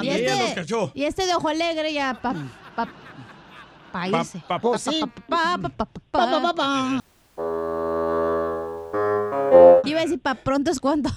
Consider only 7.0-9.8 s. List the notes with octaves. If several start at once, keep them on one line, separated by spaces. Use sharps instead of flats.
E2
G#2
C#3
F2 C4